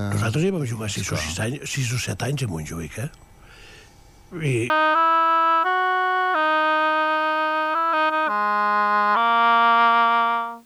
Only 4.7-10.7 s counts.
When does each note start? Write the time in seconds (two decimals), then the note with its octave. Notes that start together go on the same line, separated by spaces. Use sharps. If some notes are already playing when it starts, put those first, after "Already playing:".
Already playing: D#4
4.95 E4
5.64 F#4
6.35 D#4
7.75 E4
7.93 D#4
8.11 D#4
8.28 G#3
9.16 A#3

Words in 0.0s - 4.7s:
Nosaltres hi vam jugar 6 o, 6 anys, 6 o 7 anys a Montjuïc, eh? I,